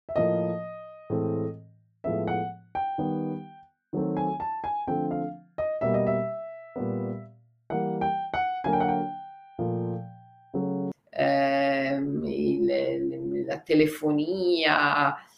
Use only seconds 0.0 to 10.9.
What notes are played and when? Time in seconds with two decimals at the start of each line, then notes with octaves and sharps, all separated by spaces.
0.09 E5
0.16 A2 F3 A#3 D#5
1.10 A2 E3 G#3 C4
2.04 A2 F3 G#3 B3 E5
2.27 F#5
2.75 G5
2.98 D#3 G3 B3
3.93 D#3 F#3 A3 C4
4.17 G#5
4.40 A5
4.64 G#5
4.87 D3 F3 A3 C4 G5
5.11 F5
5.58 D#5
5.81 B2 G3 A#3 E5
5.94 D#5
6.07 E5
6.76 A#2 G3 B3
7.70 E3 G3 A#3 F#5
8.01 G5
8.34 F#5
8.64 D3 F#3 A#3 G#5
8.73 G5
8.80 F#5
8.88 G5
9.58 A#2 F3 A3
10.54 C#3 F#3 A3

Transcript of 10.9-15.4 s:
eh, il, la telefonia,